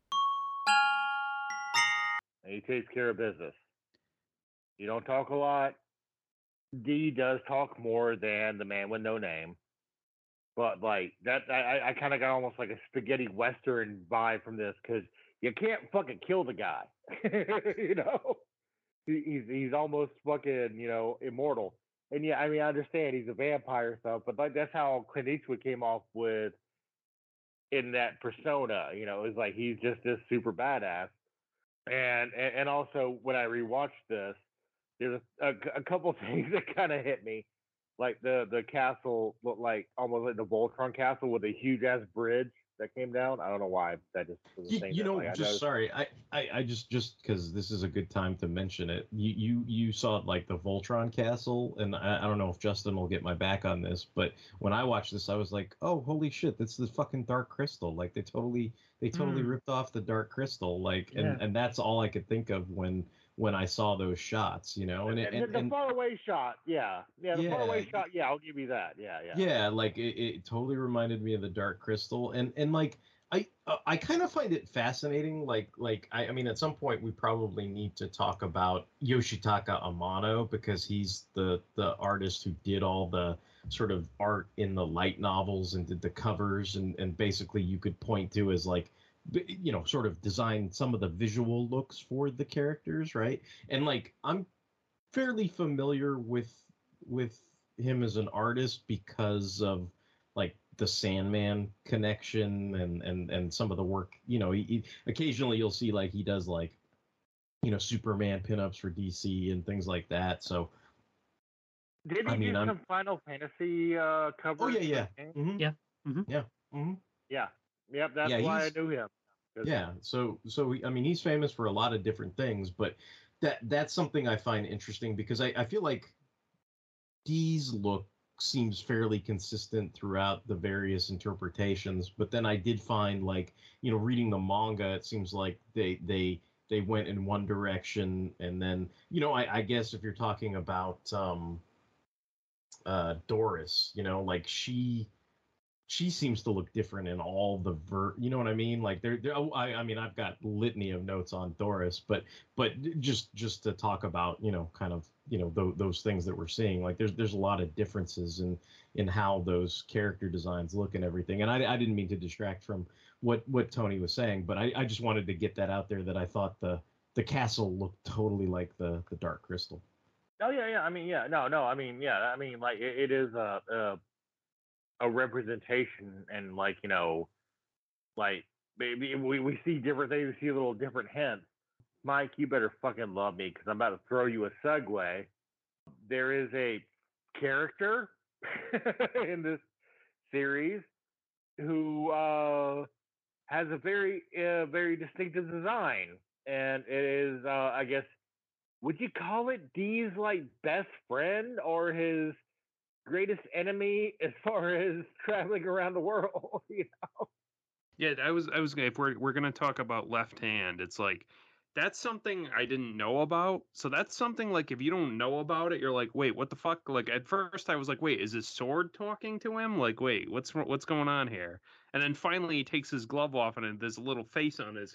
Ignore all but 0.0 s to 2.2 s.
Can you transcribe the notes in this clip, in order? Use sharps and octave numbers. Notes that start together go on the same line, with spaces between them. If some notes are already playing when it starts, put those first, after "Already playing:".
C#6
G#5 F6 G#6 E7 F7 G7
B6
A#5 D#6 A#6 C7 C#7 F#7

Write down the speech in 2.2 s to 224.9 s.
and he takes care of business. You don't talk a lot. D does talk more than the man with no name, but like that, I, I kind of got almost like a spaghetti western vibe from this because you can't fucking kill the guy, you know. He's he's almost fucking you know immortal, and yeah, I mean I understand he's a vampire stuff, but like that's how Clint Eastwood came off with in that persona. You know, it's like he's just this super badass, and and, and also when I rewatched this, there's a, a, a couple things that kind of hit me like the the castle looked like almost like the Voltron castle with a huge ass bridge that came down. I don't know why that just was a You, thing you that, know, like, I just noticed. sorry, I, I, I just just because this is a good time to mention it. You you you saw like the Voltron Castle, and I, I don't know if Justin will get my back on this, but when I watched this, I was like, oh holy shit, that's the fucking Dark Crystal. Like they totally they totally Mm. ripped off the Dark Crystal. Like and Yeah. and that's all I could think of when when I saw those shots. You know, and And, and, the, and far away shot, yeah, yeah, the far away shot, yeah, I'll give you that, yeah, yeah. yeah like it, it totally reminded me of the dark crystal and and like i uh, i kind of find it fascinating like like I, I mean at some point we probably need to talk about yoshitaka amano because he's the the artist who did all the sort of art in the light novels and did the covers and and basically you could point to as like you know sort of designed some of the visual looks for the characters right and like i'm fairly familiar with with him as an artist because of like the Sandman connection and and and some of the work. You know, he, he- occasionally you'll see like he does like you know Superman pinups for DC and things like that. So Did he I mean, do I'm- some Final Fantasy uh, covers? oh yeah, yeah, the game? hmm Yeah. Mhm. yeah, hmm yeah, yep. That's Yeah, why I knew him. yeah. So so I mean he's famous for a lot of different things, but that that's something I find interesting because I I feel like D's look seems fairly consistent throughout the various interpretations but then i did find like you know reading the manga it seems like they they they went in one direction and then you know i, I guess if you're talking about um uh doris you know like she she seems to look different in all the ver you know what i mean like there oh, I, I mean i've got litany of notes on doris but but just just to talk about you know kind of you know th- those things that we're seeing like there's there's a lot of differences in in how those character designs look and everything and i, I didn't mean to distract from what what tony was saying but I, I just wanted to get that out there that i thought the the castle looked totally like the the dark crystal Oh yeah, yeah. I mean, yeah. No, no. I mean, yeah. I mean, like it, it is a a representation, and like you know, like maybe we we see different things. We see a little different hints. Mike, you better fucking love me because I'm about to throw you a segue. There is a character in this series who uh, has a very uh, very distinctive design, and it is, uh, I guess, would you call it D's like best friend or his greatest enemy as far as traveling around the world? you know? Yeah, I was I was gonna if we're we're gonna talk about left hand, it's like that's something I didn't know about. So that's something like if you don't know about it, you're like, wait, what the fuck? Like at first I was like, wait, is his sword talking to him? Like, wait, what's what's going on here? And then finally he takes his glove off and there's a little face on his